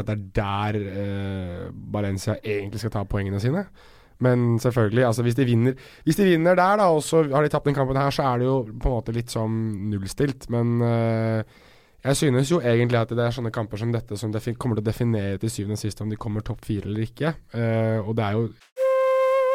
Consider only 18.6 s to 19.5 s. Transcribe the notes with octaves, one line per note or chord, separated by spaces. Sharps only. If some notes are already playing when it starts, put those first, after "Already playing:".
C5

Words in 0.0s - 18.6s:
at det er der eh, Valencia egentlig skal ta poengene sine. Men selvfølgelig, altså hvis de vinner Hvis de vinner der, da, og så har de tapt den kampen her, så er det jo på en måte litt sånn nullstilt. Men eh, jeg synes jo egentlig at det er sånne kamper som dette som kommer til å definere til syvende og sist om de kommer topp fire eller ikke. Eh, og det er jo